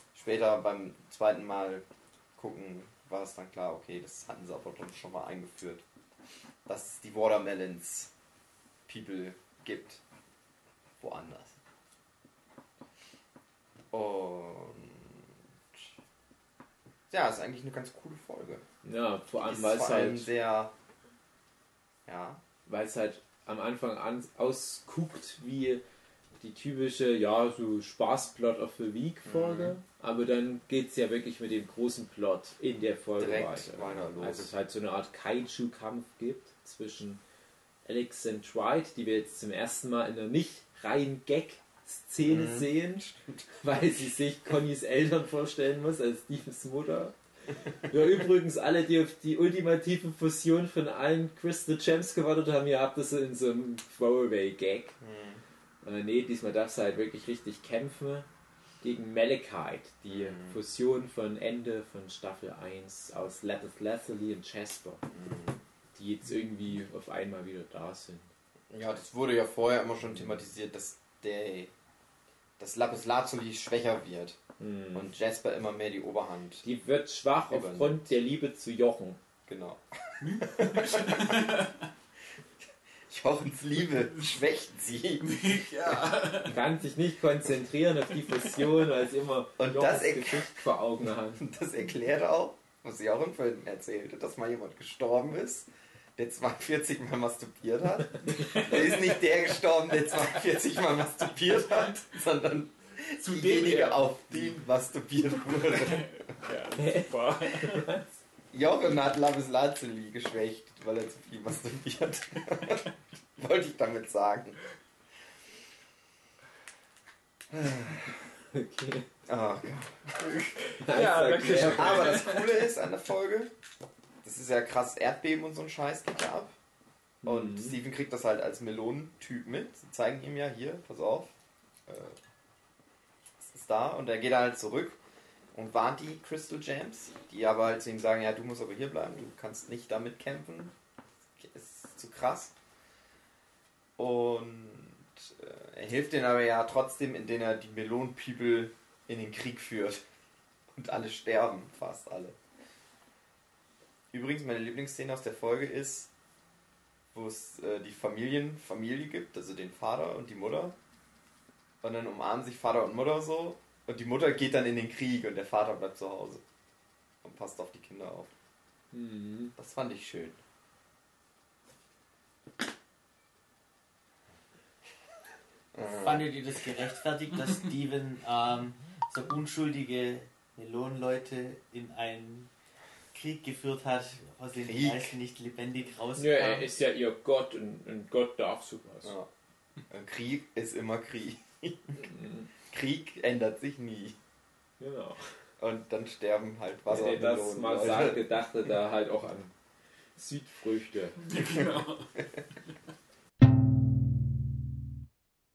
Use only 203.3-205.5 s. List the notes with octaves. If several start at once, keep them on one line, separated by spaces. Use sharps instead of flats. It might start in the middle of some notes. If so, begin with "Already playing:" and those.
D2 A2 C3 C4